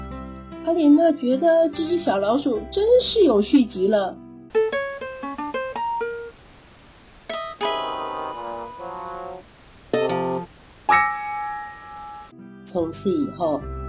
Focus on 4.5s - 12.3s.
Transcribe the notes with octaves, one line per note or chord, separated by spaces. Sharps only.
A4
C#5
C5
C#4
D4
C5
A#5
A#4
D#5 E5
F#2 C3 D#3 G#4 B4 E5
A#2
F3 F#3
C3 A4 D#5
F3
G#5 D6 E6 A#6 C#7